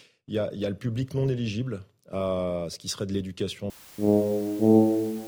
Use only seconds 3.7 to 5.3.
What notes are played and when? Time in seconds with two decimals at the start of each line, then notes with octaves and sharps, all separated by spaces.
4.00 G#2
4.60 A2